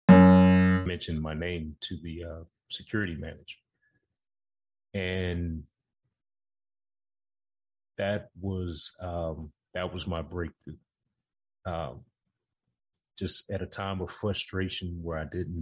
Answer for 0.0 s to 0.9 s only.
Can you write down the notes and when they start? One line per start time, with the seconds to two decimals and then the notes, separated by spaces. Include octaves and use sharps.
0.09 F#2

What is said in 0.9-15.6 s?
mentioned my name to the uh, security manager, and that was um, that was my breakthrough. Um, just at a time of frustration where I didn't